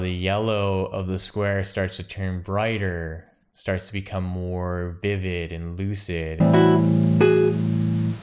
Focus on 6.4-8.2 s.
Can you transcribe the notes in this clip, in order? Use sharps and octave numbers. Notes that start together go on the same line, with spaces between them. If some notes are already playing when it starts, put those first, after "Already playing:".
Already playing: A2 E3 G3 C4
E4 F#4
F#4 G#4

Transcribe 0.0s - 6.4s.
the yellow of the square starts to turn brighter, starts to become more vivid and lucid